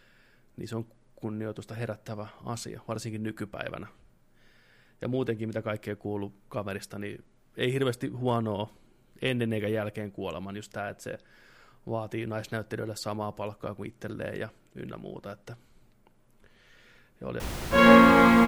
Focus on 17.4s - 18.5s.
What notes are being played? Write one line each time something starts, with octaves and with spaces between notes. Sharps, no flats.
F3 A#3 C#4 C#5